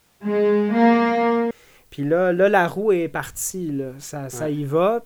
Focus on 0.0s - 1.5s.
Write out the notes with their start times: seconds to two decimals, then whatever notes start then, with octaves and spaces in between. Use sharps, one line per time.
0.23 G#3
0.75 A#3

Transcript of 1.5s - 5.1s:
Puis là, là, la roue est partie. Là. Ça, ça y va.